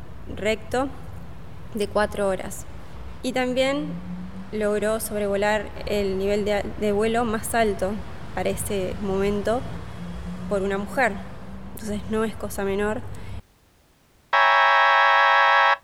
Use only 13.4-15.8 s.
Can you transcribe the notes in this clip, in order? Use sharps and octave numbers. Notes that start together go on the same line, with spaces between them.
C#5 E5 G5 G#5 A#5 B5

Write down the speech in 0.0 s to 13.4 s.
recto de cuatro horas. Y también logró sobrevolar el nivel de, vuelo más alto para ese momento por una mujer. Entonces no es cosa menor